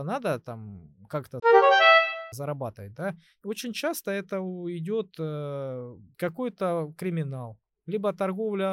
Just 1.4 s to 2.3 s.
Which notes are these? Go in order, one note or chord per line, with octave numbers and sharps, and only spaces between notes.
A#4
G4
C#5
G5
E5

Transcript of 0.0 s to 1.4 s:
надо там как-то